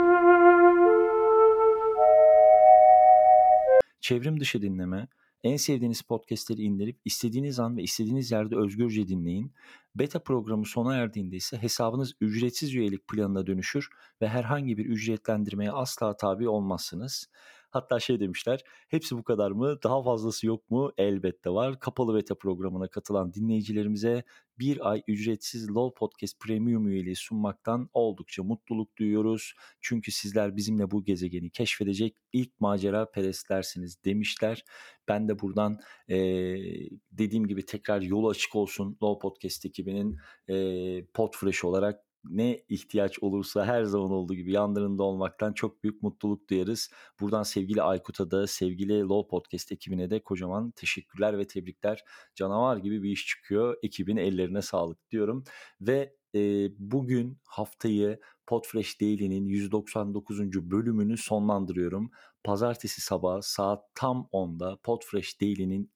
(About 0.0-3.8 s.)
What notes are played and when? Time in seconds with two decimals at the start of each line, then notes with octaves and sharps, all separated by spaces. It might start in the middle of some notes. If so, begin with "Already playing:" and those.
Already playing: F4
0.84 A4
1.96 D#5 F#5
3.65 C5